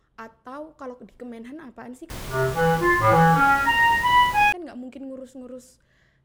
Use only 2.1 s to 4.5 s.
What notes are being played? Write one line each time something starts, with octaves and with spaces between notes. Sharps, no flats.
C3
E3
F4
A2
E3
C#4
A#5
B5
G#5